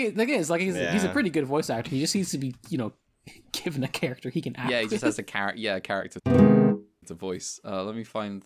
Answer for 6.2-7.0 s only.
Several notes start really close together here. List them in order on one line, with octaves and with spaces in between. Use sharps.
C3 B3 D#3 G#3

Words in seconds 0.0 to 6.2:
the thing is, like, he's, he's a pretty good voice actor. He just needs to be, you know, given a character he can act. Yeah, he just has a character. Yeah, a character